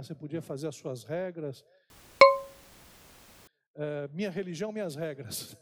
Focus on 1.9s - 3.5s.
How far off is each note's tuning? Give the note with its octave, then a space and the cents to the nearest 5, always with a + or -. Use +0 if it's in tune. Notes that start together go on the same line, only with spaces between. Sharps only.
C#5 -15 C6 +0